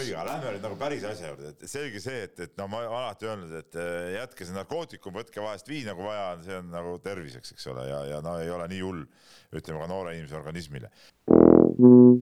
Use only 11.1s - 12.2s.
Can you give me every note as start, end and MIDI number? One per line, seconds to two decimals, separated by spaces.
11.29 11.66 28
11.80 12.11 47